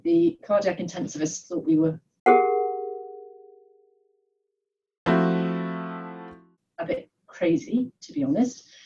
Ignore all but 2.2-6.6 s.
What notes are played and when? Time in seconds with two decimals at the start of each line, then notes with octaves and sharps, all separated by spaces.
2.26 G4 G#4 A#4 F#5
5.06 F3 A3 C4 E4 F#4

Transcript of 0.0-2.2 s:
The cardiac intensivists thought we were